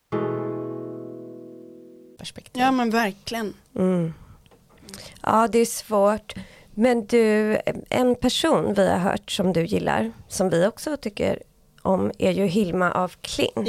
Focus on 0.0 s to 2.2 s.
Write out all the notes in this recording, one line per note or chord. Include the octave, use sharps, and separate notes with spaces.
B2 E3 G#3 A3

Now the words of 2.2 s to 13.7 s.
perspektiv. ja men verkligen Mm. Ja det är svårt. Men du, en person vi har hört som du gillar, som vi också tycker om är ju Hilma af Klint,